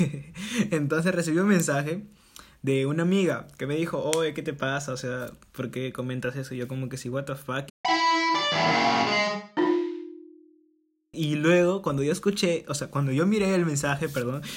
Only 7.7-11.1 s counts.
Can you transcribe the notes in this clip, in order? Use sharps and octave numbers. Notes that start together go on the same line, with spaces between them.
E4 B5
D5
E2 A2
A#2 C#3
G#3
D#4 F4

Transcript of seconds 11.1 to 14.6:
Y luego, cuando yo escuché, o sea, cuando yo miré el mensaje, perdón,